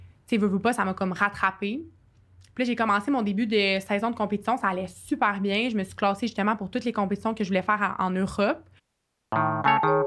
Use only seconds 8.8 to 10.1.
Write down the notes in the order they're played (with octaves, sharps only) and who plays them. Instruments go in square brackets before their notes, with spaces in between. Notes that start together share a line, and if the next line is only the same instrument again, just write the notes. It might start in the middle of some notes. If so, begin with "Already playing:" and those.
[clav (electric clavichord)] A2 D#3
[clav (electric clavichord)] C#3 A3 C#5 [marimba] G#5 A5
[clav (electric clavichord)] D#3 [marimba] G#4 C#5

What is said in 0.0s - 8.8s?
tu sais veux, veux pas, ça m'a comme rattrapé. Puis là, j'ai commencé mon début de saison de compétition. Ça allait super bien. Je me suis classée justement pour toutes les compétitions que je voulais faire en, en Europe.